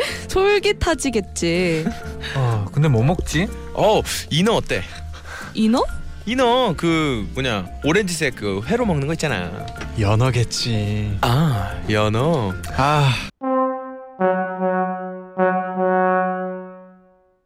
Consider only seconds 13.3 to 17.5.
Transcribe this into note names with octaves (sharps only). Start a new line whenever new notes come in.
C4
F#3
F#3
F#3
F#3